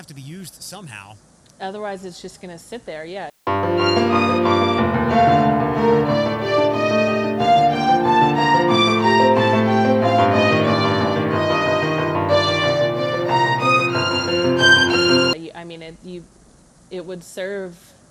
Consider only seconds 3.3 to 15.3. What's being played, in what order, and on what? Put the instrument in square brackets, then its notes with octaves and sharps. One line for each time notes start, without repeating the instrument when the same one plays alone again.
[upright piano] G2
F3
[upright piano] G2 [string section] F6
[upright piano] A#3
[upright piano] G2 [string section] D#6
[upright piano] F3
[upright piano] G2 [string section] D6
[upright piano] A#3
F1
D#2
[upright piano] A3 [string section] F5
[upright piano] D3
F1
D#2
[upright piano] A3 [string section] A#4
[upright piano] D3
[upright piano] A2 [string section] D5
[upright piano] A3
[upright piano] G4 [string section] D5
[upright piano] D4
[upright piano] A2 [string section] D#5
[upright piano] A3
G4
D4
[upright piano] D#2 [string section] F5
[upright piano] D3
[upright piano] A#3 [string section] G5
[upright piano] F3
[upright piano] D#2 [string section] A5
[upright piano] D3
[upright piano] A#3 [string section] A#5
[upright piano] F3
[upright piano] A2 [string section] D6
[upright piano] A3
[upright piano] G4 [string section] A#5
[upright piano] C4
[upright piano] A2 [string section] A5
[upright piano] A3
[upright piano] G4 [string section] G5
[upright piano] C4
[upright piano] A1 [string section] F5
[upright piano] G2
[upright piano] A1 [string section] D#5
[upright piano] D#3
[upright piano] A1 [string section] D5
[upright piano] G2
A1
D#3
[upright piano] G1 [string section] D#5
[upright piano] G2
G1
D#3
G1
G2
[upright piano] G1 [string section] D5
[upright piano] D#3
C2
A#2
[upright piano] C4 [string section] D5
[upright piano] F3
[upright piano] C2 [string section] A#5
[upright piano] A#2
[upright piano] C4 [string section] D#6
[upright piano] F3
[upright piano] G1 [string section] F6
[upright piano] F2
F3
C3
[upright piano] G1 [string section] G6
[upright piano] F2
[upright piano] F3 [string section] F6
[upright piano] C3